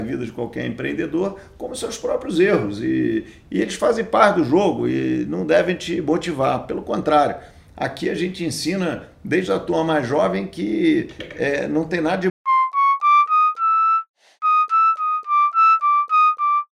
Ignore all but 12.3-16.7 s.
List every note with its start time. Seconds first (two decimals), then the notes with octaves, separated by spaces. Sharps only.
12.47 C6
12.75 C#6
13.02 D6
13.30 D#6
13.59 E6
14.43 D#6
14.71 E6
14.99 D#6
15.27 D6
15.55 E6
15.82 D6
16.11 D#6
16.39 D6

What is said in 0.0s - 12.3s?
vida de qualquer empreendedor, como seus próprios erros. E, e eles fazem parte do jogo e não devem te motivar. Pelo contrário, aqui a gente ensina desde a turma mais jovem que é, não tem nada de